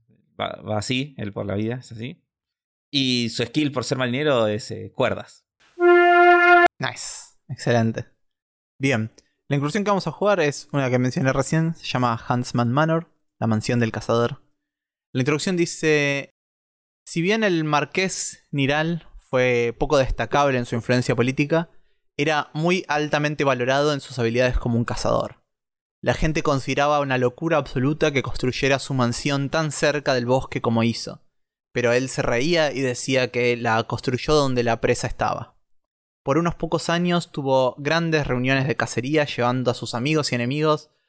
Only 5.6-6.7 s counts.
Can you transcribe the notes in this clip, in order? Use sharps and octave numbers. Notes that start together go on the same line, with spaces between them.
F4